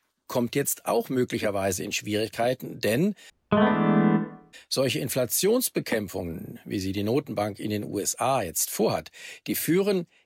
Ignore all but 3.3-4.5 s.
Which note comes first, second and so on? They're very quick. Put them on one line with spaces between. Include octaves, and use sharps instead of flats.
G#3 A3 B3 D4 E3